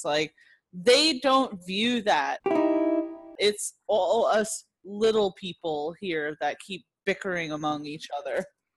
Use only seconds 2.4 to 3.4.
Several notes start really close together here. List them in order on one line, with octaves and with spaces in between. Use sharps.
G4 E4 D#4